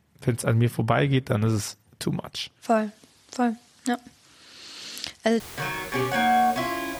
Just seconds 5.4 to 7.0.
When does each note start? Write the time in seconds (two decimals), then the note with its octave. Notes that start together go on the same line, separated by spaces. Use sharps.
5.58 D3 D#3 F#3
5.92 B2 C#4 G4
6.12 A#3 D#4 C#5 F#5
6.56 C#4 E4 F4